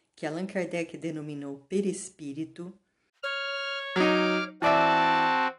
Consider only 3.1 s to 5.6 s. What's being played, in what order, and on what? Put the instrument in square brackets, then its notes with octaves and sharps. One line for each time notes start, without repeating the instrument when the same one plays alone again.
[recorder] C#5 [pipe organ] F6
[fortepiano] F#3 D#4 [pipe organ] D6 F6
[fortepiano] E3 D5 E5 [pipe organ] C4 F#4 [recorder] A5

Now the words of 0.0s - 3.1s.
que Allan Kardec denominou perispírito,